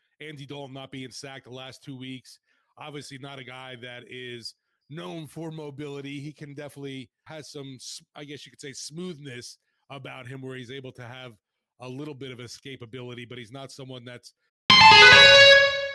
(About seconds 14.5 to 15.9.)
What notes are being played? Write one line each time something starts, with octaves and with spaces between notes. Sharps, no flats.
C6
A5
G#4
B4
C#5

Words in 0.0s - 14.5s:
Andy Dalton not being sacked the last two weeks. Obviously, not a guy that is known for mobility. He can definitely has some, I guess you could say, smoothness about him, where he's able to have a little bit of escapability, but he's not someone that's